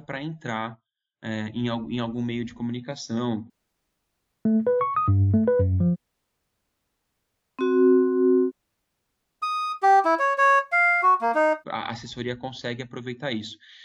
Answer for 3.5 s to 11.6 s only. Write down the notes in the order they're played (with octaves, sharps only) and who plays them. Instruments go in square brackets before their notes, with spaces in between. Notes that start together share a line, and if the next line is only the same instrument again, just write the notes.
[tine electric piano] A3
B4
C#6
D#6
G2
A3
B4
F#2
F3
[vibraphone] C4 F#4
[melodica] D#6
G4
E4
C#5
C#5
F5
F#4
A#3
D#4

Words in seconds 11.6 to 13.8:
A assessoria consegue aproveitar isso.